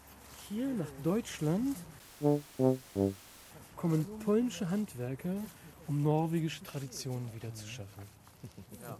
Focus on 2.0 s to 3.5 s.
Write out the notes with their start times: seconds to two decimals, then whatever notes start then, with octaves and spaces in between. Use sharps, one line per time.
2.23 D3
2.59 C3
2.96 G2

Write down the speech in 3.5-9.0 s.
kommen polnische Handwerker, um norwegische Traditionen wiederzuschaffen.